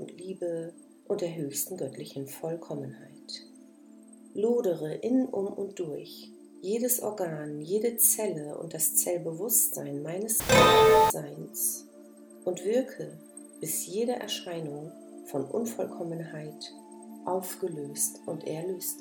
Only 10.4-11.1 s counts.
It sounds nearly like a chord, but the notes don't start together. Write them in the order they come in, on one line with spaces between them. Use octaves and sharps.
C5 B4 A4 D#5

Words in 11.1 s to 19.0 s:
Seins und wirke, bis jede Erscheinung von Unvollkommenheit aufgelöst und erlöst